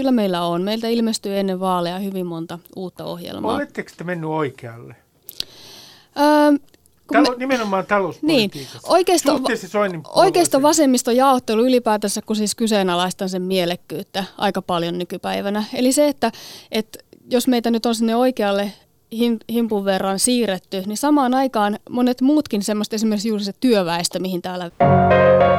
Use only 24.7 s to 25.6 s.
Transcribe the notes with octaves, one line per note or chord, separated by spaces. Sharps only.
F#2 C#3 F#3 C#5 F5
C5 D#5
C#5 F5